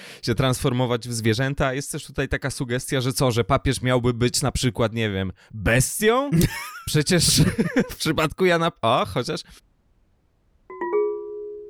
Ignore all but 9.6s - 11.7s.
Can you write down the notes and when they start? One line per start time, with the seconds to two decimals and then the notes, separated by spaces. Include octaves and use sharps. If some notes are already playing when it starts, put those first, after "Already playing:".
10.70 F#4
10.81 F4
10.93 G#4